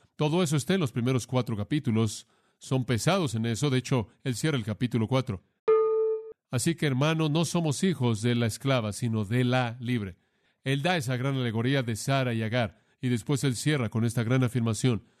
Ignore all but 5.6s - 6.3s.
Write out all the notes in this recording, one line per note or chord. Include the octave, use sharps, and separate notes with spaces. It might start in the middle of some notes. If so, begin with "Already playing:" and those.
A4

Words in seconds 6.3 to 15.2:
Así que, hermano, no somos hijos de la esclava, sino de la libre. Él da esa gran alegoría de Sara y Agar, y después él cierra con esta gran afirmación.